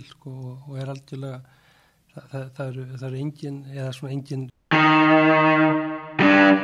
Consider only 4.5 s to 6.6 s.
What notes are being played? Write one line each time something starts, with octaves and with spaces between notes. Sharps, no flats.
D#3
G3 D4